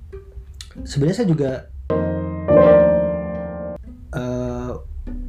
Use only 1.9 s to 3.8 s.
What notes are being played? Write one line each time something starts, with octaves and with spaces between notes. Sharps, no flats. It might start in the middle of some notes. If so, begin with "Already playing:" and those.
Already playing: F2 D#3 A#3 C5 D#5
D#2 D3 F3 A#3 D5
C5
A#4 D5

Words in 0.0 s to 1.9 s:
Sebenarnya saya juga